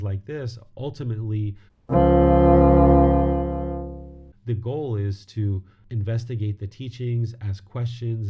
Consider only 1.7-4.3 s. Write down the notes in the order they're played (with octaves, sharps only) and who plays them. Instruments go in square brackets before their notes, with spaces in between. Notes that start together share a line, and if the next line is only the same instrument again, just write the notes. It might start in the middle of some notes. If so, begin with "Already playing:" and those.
[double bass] C#2 F3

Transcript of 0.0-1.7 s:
like this, ultimately